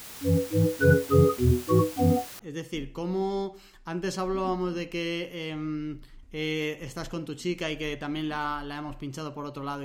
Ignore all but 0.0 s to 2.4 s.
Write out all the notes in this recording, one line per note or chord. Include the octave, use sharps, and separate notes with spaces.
F#2 E3
G#2 E3
F#2 C#3 E3 B4
F#2 C#3 E3 G#4
E2 B2
G#2 E3 F#4
F#2 E3 B3